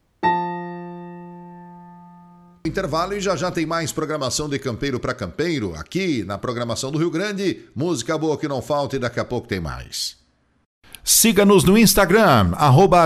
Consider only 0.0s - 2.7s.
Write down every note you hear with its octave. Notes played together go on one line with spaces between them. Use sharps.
F3 A5 A#6